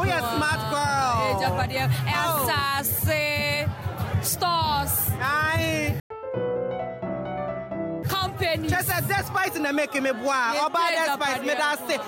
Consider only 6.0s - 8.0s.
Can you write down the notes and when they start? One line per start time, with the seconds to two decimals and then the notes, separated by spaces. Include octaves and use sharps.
6.10 A4
6.23 C5
6.33 C2 B2 F#3 B4
6.56 C5
6.71 F#5
6.79 E5
7.02 C2 C3 F#3 E5
7.25 F#5
7.37 D5
7.48 E5
7.71 G2 E3 E5